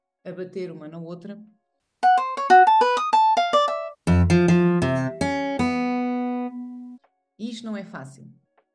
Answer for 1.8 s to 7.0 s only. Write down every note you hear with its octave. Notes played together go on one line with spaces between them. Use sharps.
F#5
C5
C#5
F#4
A5
B4
D#6
A5
F5
D5
E5
F2
F3
F3
C3
C#4
B3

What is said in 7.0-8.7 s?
e isto não é fácil.